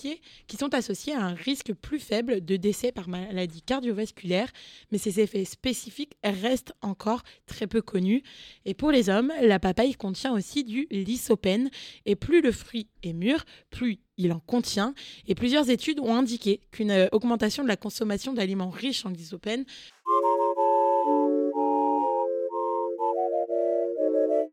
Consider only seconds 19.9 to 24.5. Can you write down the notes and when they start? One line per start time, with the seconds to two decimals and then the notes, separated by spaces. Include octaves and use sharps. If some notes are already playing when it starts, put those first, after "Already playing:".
20.06 F4 G#4 C#5 C6 D6
20.22 A#5 C6
20.38 A#5 C6
20.55 F4 G#4 C#5 A5 B5
21.03 D4 F#4 A4 C#5
21.52 D4 F#4 A4 C#5 G#5 A#5
22.01 F4 A4 C5
22.50 F4 A4 C5 A#5 C6
22.98 F4 A#4 C#5 A5 B5
23.15 E5 F#5
23.31 D#5 F5
23.47 F4 A#4 C#5 D5 E5
23.96 D#4 F#4 A4 C5 C#5 D#5
24.12 C#5 D#5
24.29 D5 E5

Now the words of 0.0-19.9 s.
qui sont associés à un risque plus faible de décès par maladie cardiovasculaire, mais ces effets spécifiques restent encore très peu connus. Et pour les hommes, la papaye contient aussi du lysopène, et plus le fruit est mûr, plus il en contient et plusieurs études ont indiqué qu'une euh, augmentation de la consommation d'aliments riches en lysopène